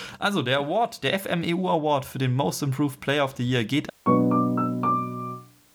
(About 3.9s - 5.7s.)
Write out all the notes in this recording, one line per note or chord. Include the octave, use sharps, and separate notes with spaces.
B2 F#3 B3 D4 C#6
D6
E6
D6